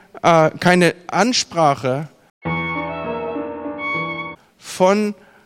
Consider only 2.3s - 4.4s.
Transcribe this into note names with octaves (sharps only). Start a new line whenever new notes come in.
E2 C#6
D4
E5
A#3
D4
D4
C#6
E3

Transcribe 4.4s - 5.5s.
von